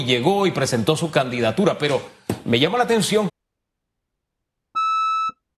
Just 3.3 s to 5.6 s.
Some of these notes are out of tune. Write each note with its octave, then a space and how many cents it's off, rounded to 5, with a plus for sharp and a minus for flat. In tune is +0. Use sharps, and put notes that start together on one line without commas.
E6 -15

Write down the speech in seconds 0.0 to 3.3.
llegó y presentó su candidatura, pero me llama la atención